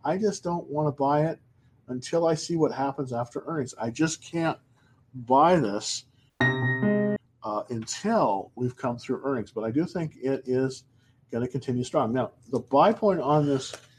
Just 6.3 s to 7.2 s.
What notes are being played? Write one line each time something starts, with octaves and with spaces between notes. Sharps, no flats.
C3 A#6
C3
G#3